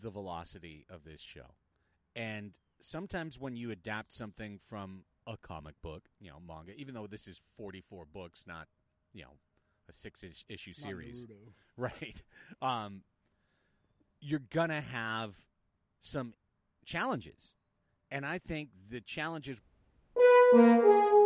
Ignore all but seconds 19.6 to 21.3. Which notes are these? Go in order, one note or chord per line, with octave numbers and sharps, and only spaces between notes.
B4
A#3
G#4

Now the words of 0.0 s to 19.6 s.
the velocity of this show, and sometimes when you adapt something from a comic book, you know, manga, even though this is forty-four books, not you know a six issue It's series, right? Um, you're gonna have some challenges, and I think the challenges